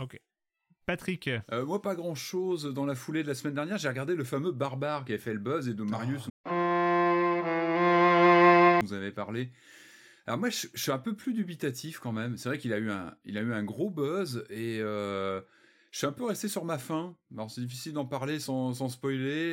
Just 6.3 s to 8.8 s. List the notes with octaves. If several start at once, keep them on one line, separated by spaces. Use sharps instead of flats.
F3
E3
F3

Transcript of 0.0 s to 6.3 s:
Ok. Patrick euh, Moi, pas grand-chose. Dans la foulée de la semaine dernière, j'ai regardé le fameux Barbare qui a fait le buzz et de Marius oh.